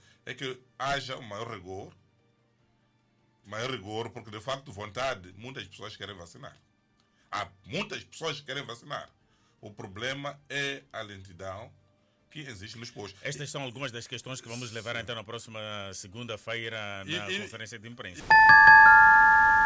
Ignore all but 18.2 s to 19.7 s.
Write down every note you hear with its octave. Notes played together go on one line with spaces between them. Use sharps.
A5 A6
D6 G#6
A5 G#6
F6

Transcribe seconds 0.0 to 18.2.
é que haja um maior rigor, maior rigor, porque, de facto, vontade, muitas pessoas querem vacinar. Há muitas pessoas que querem vacinar. O problema é a lentidão que existe nos postos. Estas são algumas das questões que vamos levar então na próxima segunda-feira na e, conferência de imprensa.